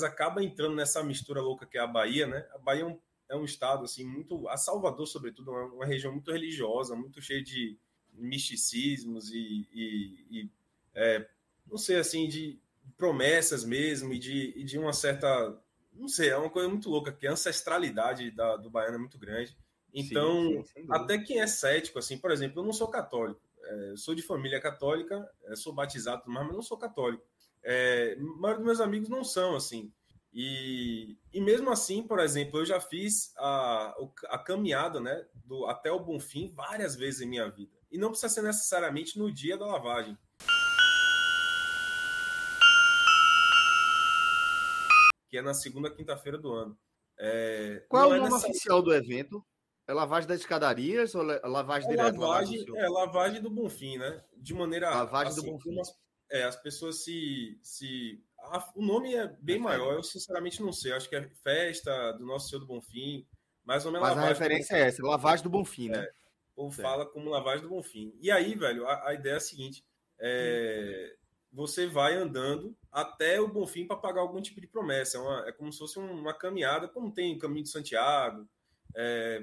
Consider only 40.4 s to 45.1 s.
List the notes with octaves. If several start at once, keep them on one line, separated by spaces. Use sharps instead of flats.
F6 F7
F#6 F#7
F6 F7
E6 E7
F6 F7
D#6 D#7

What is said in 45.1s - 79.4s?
que é na segunda quinta-feira do ano. É, Qual é o nome nessa... oficial do evento? É lavagem das escadarias ou lavagem é direta? Lavagem, é lavagem do Bonfim, né? De maneira. Lavagem assim, do Bonfim. As, é, as pessoas se, se a, o nome é bem maior, eu sinceramente não sei. Acho que é Festa do Nosso Senhor do Bonfim. Mais ou menos Mas a referência é essa, lavagem do Bonfim, né? É, ou fala como lavagem do Bonfim. E aí, velho, a, a ideia é a seguinte: é, você vai andando até o Bonfim para pagar algum tipo de promessa. É, uma, é como se fosse uma caminhada, como tem o caminho de Santiago. É,